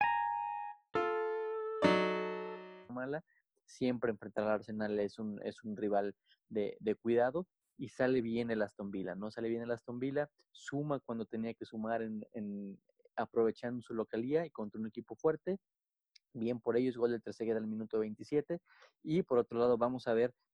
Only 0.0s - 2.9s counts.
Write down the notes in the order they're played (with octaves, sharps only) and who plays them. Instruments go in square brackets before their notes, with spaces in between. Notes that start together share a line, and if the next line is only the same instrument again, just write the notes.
[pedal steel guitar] G#5 A#5
[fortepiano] F4 [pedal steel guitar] A4
[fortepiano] F#3 D#4 D5